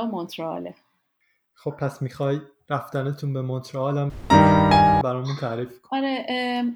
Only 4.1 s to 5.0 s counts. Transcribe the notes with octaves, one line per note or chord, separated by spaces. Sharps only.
G2 D#3 G3 A#5
G#5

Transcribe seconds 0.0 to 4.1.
مونتراله خب پس می‌خوای رفتنتون به مونترال هم